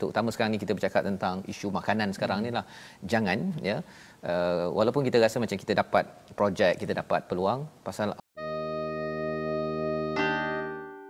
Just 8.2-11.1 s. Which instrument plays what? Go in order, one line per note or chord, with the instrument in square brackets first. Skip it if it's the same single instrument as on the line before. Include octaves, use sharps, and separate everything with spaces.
[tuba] D#2 [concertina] D#5
[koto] D4 G4